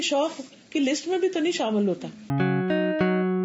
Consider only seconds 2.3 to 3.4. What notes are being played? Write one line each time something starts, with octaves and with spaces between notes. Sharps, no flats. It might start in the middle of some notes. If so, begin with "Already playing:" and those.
Already playing: C#3
F#3
D#4
F#3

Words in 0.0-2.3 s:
شوق کی لسٹ میں بھی تو نہیں شامل ہوتا۔